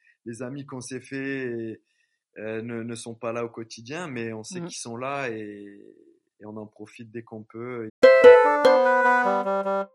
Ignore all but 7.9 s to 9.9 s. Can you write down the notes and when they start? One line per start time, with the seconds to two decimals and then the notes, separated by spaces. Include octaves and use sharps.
8.03 C5 E5
8.24 A4 B4
8.45 D4
8.64 B3 C5
8.85 B4
9.04 B3
9.25 G3
9.45 G3
9.65 G3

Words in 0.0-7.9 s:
les amis qu'on s'est fait euh, ne, ne, sont pas là au quotidien, mais on sait mmh. qu'ils sont là et, et, on en profite dès qu'on peut.